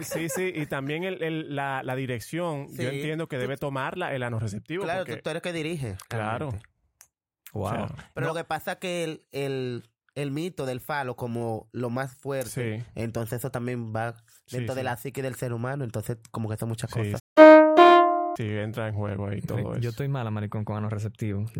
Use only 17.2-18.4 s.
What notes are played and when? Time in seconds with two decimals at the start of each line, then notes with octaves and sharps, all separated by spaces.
17.38 D#4
17.77 F4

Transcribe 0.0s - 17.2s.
sí, sí, y también el, el- la, la dirección, Sí. yo entiendo que debe tomarla el anorreceptivo. Claro, porque, tú, tú eres que dirige. claro. realmente. Wow. O sea, Pero lo que pasa es que el, el, el mito del falo como lo más fuerte, Sí. entonces eso también va Sí, dentro de sí. la psique del ser humano, entonces como que son muchas Sí, cosas.